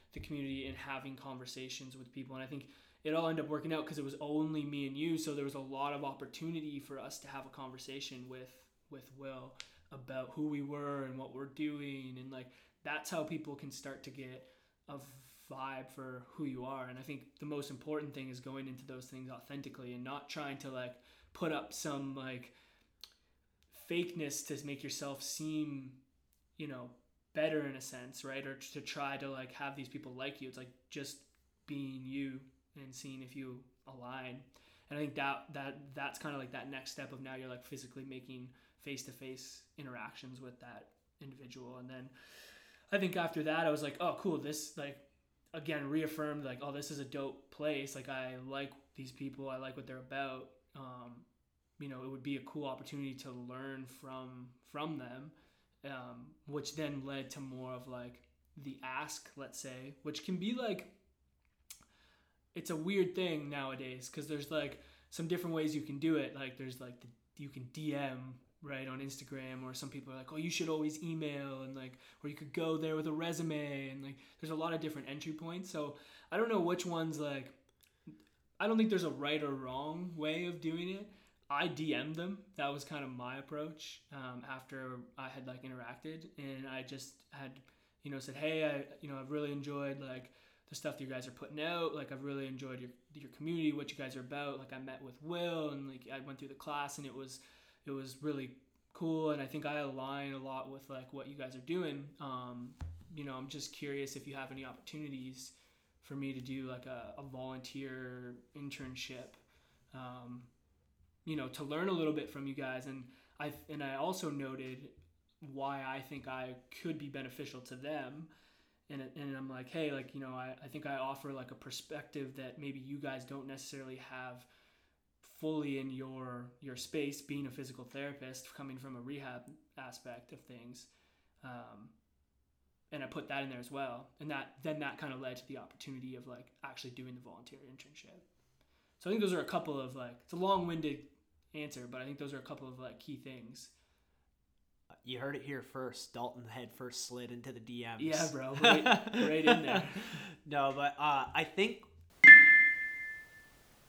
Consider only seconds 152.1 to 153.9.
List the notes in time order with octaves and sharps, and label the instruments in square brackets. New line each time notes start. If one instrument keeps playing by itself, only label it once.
[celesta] A6 C7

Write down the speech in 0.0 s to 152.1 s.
the community and having conversations with people. And I think it all ended up working out because it was only me and you, so there was a lot of opportunity for us to have a conversation with with Will about who we were and what we're doing, and like that's how people can start to get a vibe for who you are. And I think the most important thing is going into those things authentically and not trying to like put up some like fakeness to make yourself seem, you know, better in a sense, right? Or to try to like have these people like you. It's like just being you and seeing if you align. And I think that that that's kind of like that next step of now you're like physically making face to face interactions with that individual. And then I think after that I was like, oh cool, this like again reaffirmed like, oh this is a dope place. Like I like these people, I like what they're about. Um, you know, it would be a cool opportunity to learn from from them um, which then led to more of like the ask, let's say, which can be like it's a weird thing nowadays because there's like some different ways you can do it. Like there's like the, you can DM right on Instagram, or some people are like, oh, you should always email, and like, or you could go there with a resume, and like, there's a lot of different entry points. So I don't know which one's like. I don't think there's a right or wrong way of doing it. I DM'd them. That was kind of my approach um, after I had like interacted, and I just had, you know, said, hey, I, you know, I've really enjoyed like the stuff that you guys are putting out. Like I've really enjoyed your your community, what you guys are about. Like I met with Will, and like I went through the class, and it was it was really cool, and I think I align a lot with like what you guys are doing. Um, you know, I'm just curious if you have any opportunities for me to do like a, a volunteer internship. Um, you know, to learn a little bit from you guys. And I and I also noted why I think I could be beneficial to them. And, and I'm like, hey, like, you know, I, I think I offer like a perspective that maybe you guys don't necessarily have fully in your your space being a physical therapist coming from a rehab aspect of things um, and i put that in there as well and that then that kind of led to the opportunity of like actually doing the volunteer internship so i think those are a couple of like it's a long-winded answer, but I think those are a couple of like key things. You heard it here first. Dalton head first slid into the DMs. Yeah, bro, right, right in there. No, but uh, I think